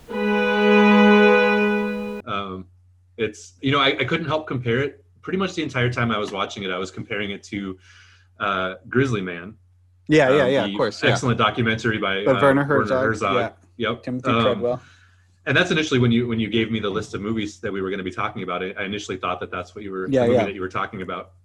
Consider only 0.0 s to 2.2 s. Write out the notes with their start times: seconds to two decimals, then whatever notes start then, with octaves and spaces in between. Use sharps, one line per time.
0.12 G#3 B4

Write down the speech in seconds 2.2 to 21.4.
Um, it's you know I, I couldn't help compare it pretty much the entire time I was watching it. I was comparing it to uh, Grizzly Man. yeah yeah um, yeah the of course yeah. Excellent documentary by But uh, Werner Herzog, yeah. Yep. timothy Um, treadwell and that's initially when you when you gave me the list of movies that we were going to be talking about. I, initially thought that that's what you were Yeah, the movie yeah. that you were talking about.